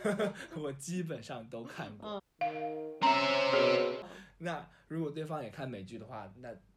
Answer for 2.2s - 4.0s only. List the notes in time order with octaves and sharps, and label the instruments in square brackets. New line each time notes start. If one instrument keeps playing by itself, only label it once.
[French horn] D#3 [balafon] F5
[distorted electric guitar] C4 E5 [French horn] C#4 [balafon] A#5
[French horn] B2 [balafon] G#4 C#5